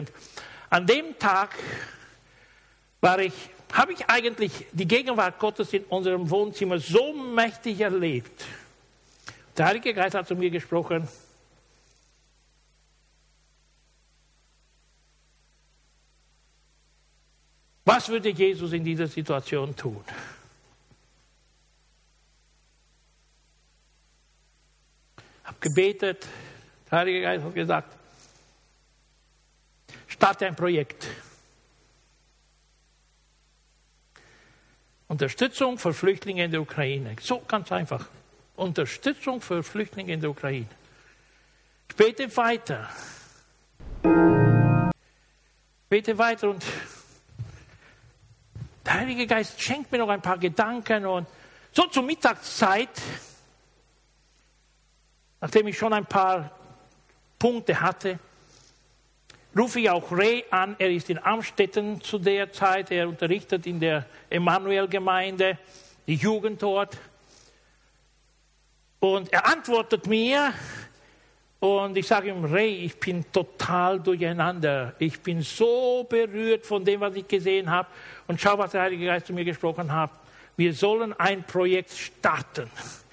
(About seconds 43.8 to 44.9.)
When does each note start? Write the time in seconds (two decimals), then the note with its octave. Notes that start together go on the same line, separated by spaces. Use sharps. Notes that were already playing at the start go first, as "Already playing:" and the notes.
44.04 F3 D#4 E4 G#4 A#4
44.29 A#2 D3